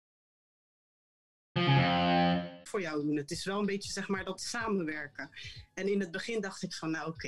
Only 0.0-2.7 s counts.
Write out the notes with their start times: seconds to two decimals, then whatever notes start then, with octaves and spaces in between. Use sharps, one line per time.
1.56 F3
1.67 C#3
1.77 F2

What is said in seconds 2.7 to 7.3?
voor jou doen. Het is wel een beetje zeg maar dat samenwerken. En in het begin dacht ik van, nou oké,